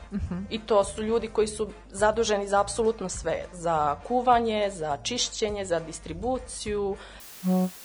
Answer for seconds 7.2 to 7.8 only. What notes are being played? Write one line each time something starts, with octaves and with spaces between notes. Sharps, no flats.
F#3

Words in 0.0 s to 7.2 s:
Uh mhm. -huh. I to su ljudi koji su zaduženi za apsolutno sve. Za kuvanje, za čišćenje, za distribuciju,